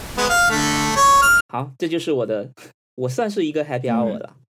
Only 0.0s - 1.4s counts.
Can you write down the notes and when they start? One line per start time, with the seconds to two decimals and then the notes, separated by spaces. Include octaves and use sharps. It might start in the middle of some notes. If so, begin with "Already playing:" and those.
0.17 G#3 B3
0.29 F5
0.50 D3 A3
0.96 C#5
1.22 F6